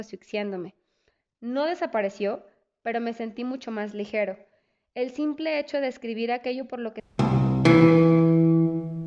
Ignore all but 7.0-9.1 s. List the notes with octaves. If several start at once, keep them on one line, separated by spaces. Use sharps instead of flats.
C2
E3